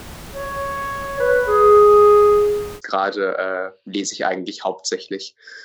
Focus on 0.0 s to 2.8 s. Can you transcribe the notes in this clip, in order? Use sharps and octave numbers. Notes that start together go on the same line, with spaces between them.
C#5
B4
G#4